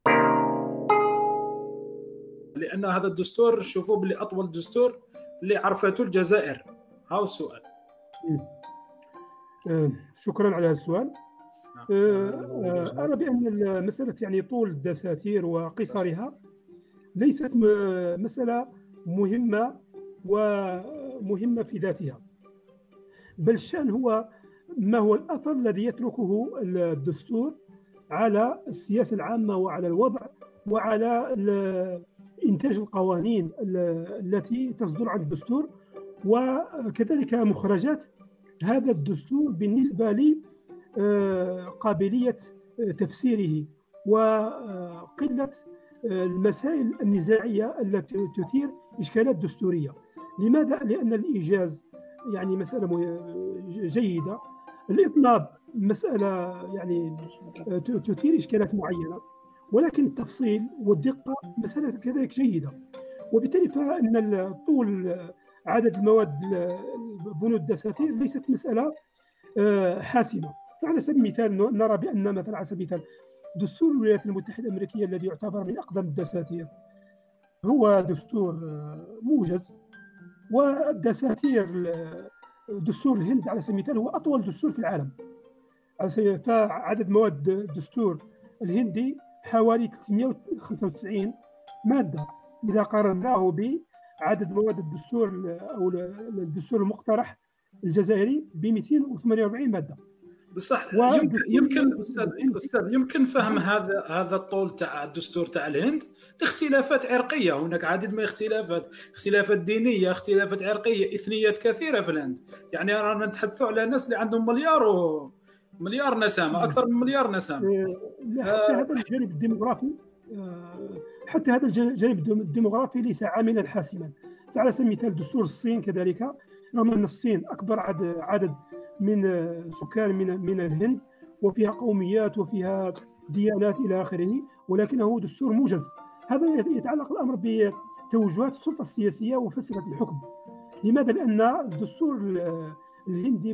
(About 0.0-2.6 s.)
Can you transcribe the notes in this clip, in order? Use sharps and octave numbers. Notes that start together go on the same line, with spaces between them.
C3 D#3 A#3 C#4 A#4
G#4